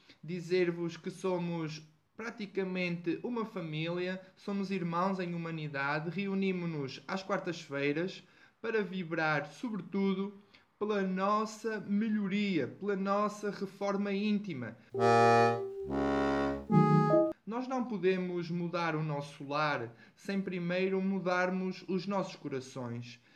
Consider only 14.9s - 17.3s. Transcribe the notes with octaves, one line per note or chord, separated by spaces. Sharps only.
A#2 G4
C#2
D#3 F#3 A3 G#4
E4 D#5